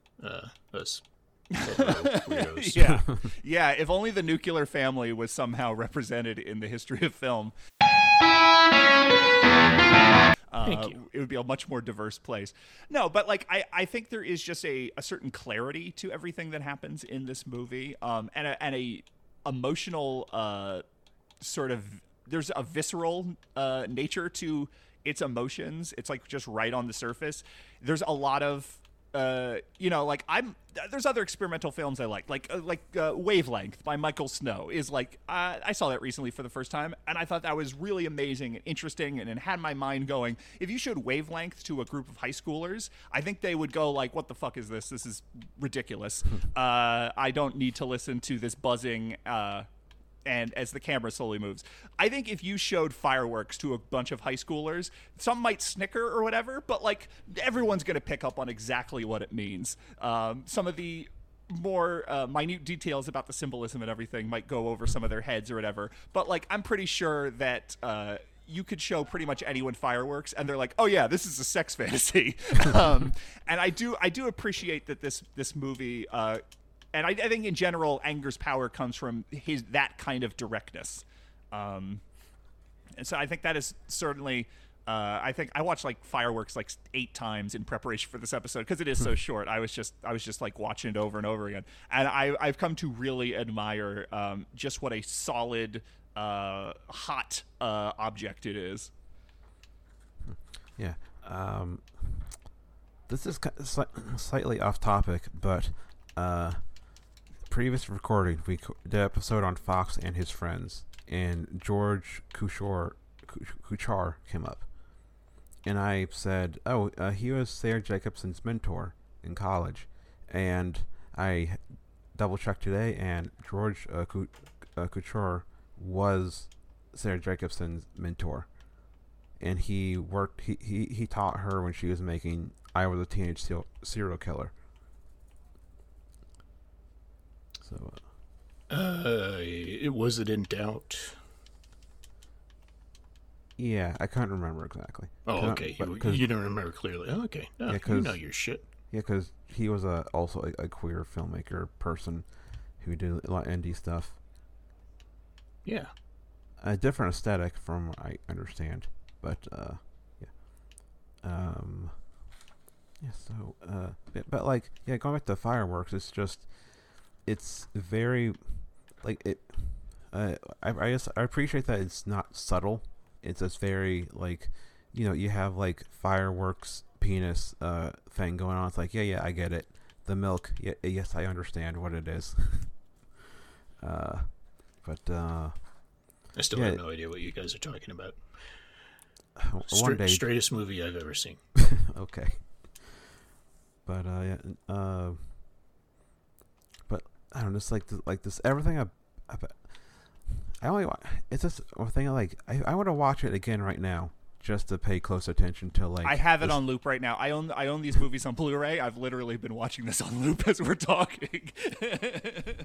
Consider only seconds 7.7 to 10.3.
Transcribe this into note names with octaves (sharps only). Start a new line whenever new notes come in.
G#5
E4
C#4
B4
E2
F4
A2
E2